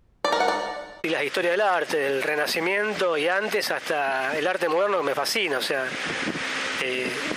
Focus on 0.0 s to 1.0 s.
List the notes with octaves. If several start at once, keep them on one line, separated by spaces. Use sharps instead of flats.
D5
A#4
F#5
D5